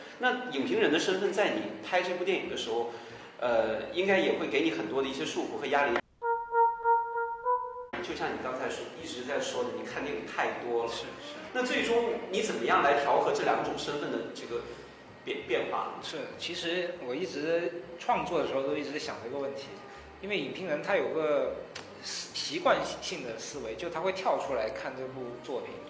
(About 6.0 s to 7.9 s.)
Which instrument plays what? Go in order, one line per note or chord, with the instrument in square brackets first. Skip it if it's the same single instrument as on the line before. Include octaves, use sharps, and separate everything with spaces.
[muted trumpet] A#4
A#4
A#4
A#4
B4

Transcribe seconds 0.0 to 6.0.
那影评人的身份在你拍这部电影的时候，呃，应该也会给你很多的一些束缚和压力。